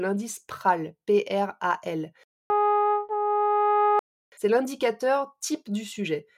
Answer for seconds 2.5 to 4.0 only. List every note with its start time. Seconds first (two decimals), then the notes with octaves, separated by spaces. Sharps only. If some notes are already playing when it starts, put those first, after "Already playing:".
Already playing: G#4
3.11 G#4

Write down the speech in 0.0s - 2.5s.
l'indice PRAL, P-R-A-L.